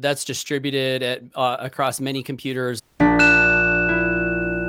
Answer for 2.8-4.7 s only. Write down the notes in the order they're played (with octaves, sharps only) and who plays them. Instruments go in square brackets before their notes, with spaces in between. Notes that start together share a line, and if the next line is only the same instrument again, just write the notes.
[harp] A#1 D4 B6
[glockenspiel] F#6 E7
[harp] E4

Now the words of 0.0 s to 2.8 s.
that's distributed at uh, across many computers